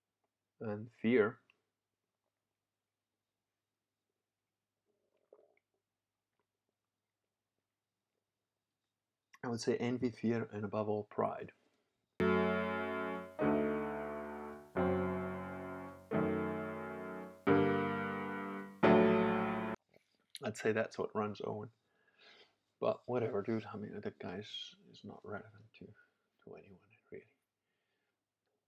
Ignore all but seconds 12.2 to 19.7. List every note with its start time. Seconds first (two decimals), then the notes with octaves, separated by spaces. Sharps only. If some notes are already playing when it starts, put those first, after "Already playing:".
Already playing: F#2 F#3 A3
13.39 D2 D3 A3 D#4
14.75 F#1 F#2 F#3 C4
16.11 F#2 D#3 A3
17.47 G2 D3 G3 A#3
18.83 A#1 A2 F#3 A3 D4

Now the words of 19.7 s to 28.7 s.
I'd say that's what runs Owen. But whatever, dude. I mean, that guy is, is not relevant to, to anyone, really.